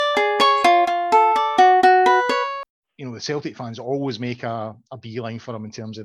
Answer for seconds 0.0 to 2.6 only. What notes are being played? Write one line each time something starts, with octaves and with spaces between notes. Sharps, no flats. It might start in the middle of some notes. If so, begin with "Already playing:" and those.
Already playing: D5
G#4
C#5 C#6
F4
F4
A4
D5
F#4
F#4
B4
C#5